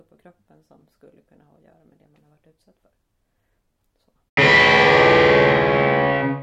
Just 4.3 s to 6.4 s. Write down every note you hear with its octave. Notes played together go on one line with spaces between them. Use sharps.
C#3 B4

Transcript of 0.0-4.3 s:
på kroppen som skulle kunna ha att göra med det man har varit utsatt för. Så.